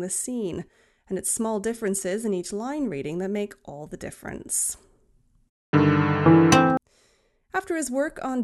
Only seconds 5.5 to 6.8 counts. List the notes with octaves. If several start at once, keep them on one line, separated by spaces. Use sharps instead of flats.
G2 D3 D#3
E3
C4